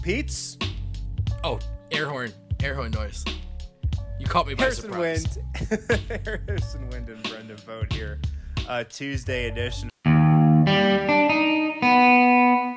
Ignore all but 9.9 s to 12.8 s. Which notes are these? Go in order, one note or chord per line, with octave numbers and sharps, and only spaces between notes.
D#2
G3
D4
D#4
B3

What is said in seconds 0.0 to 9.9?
Pete's. Oh, air horn, air horn noise. Caught me by Harrison surprise. Wind, Harrison Wind and Brendan Vogt here. Uh, Tuesday edition